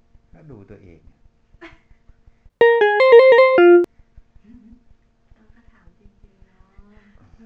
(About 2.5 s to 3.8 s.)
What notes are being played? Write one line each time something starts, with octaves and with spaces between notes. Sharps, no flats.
A#4
G#4
C5
A#4
C5
A#4
C5
F4